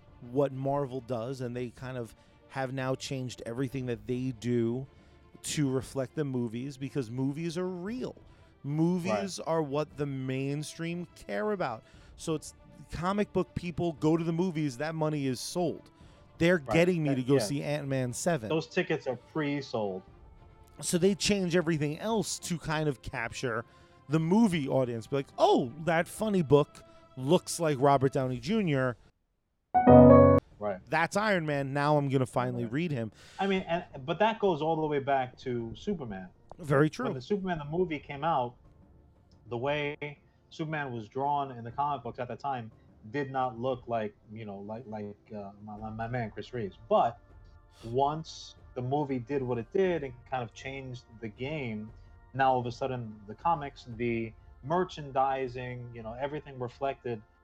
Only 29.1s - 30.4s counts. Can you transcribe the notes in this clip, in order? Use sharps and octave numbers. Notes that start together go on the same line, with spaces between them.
F#5
F#2 C#3 B3 D#5
C#5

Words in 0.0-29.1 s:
what Marvel does, and they kind of have now changed everything that they do to reflect the movies because movies are real. Movies are what the mainstream care about. So it's comic book people go to the movies, that money is sold. They're Right. getting me That- to go yeah. see Ant Man 7. Those tickets are pre-sold. so they change everything else to kind of capture the movie audience. Be like, oh, that funny book looks like Robert Downey Jr.